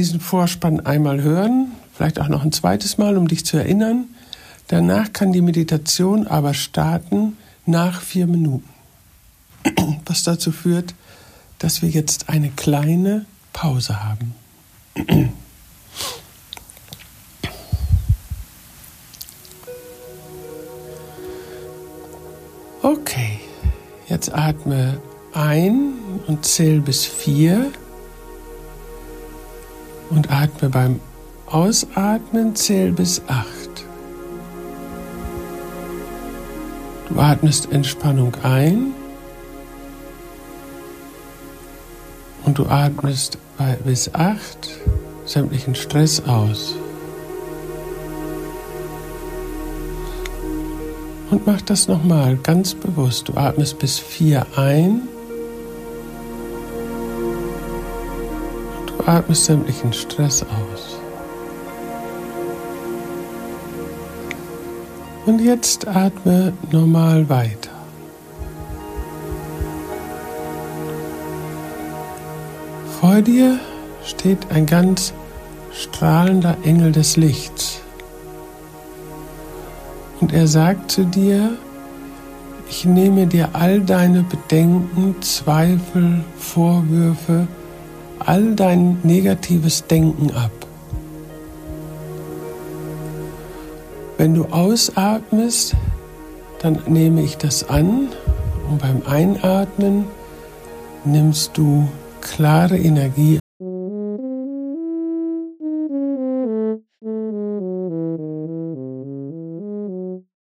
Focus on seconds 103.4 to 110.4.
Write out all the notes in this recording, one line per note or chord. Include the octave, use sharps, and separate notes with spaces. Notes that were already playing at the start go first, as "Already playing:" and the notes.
F#3
G#3
C4
C#4
E4
D#4
C#4
C4
A3
A3
G#3
F#3
E3
D#3
E3
C3
C#3
E3
G#3
F#3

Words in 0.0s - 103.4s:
diesen Vorspann einmal hören, vielleicht auch noch ein zweites Mal, um dich zu erinnern. Danach kann die Meditation aber starten nach vier Minuten. Was dazu führt, dass wir jetzt eine kleine Pause haben. Okay, jetzt atme ein und zähl bis vier und atme beim Ausatmen, zähl bis acht. Du atmest Entspannung ein und du atmest bis acht sämtlichen Stress aus. Und mach das nochmal ganz bewusst. Du atmest bis vier ein. Und du atmest sämtlichen Stress aus. Und jetzt atme normal weiter. Vor dir steht ein ganz strahlender Engel des Lichts. Und er sagt zu dir, ich nehme dir all deine Bedenken, Zweifel, Vorwürfe, all dein negatives Denken ab. Wenn du ausatmest, dann nehme ich das an und beim Einatmen nimmst du klare Energie